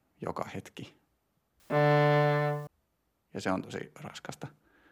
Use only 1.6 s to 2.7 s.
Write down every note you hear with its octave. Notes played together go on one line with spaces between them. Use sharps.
D3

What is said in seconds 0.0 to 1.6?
joka hetki